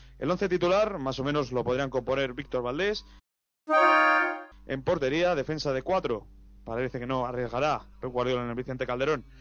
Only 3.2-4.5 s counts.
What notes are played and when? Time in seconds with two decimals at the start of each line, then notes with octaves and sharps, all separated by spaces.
3.69 D#4
3.73 G5
3.77 C#5
3.81 F4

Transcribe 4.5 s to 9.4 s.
En portería, defensa de cuatro. Parece que no arriesgará Pep Guardiola en el Vicente Calderón.